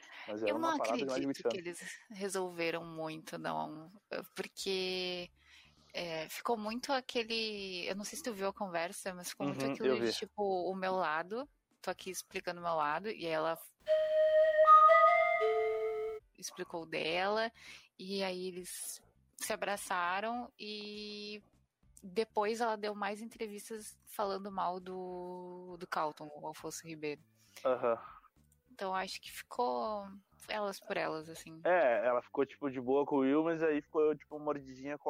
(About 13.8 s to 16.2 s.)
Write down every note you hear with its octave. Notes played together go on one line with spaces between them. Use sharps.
D#5
D#6
E5
F5
A4